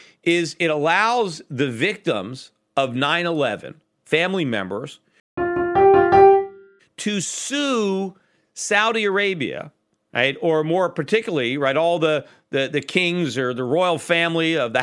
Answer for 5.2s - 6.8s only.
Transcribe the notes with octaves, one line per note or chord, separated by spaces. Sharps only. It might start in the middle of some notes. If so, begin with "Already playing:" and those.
F4
F4
G4
F4
G4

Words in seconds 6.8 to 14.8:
to sue Saudi Arabia, right? Or more particularly, right, all the, the, the kings or the royal family of the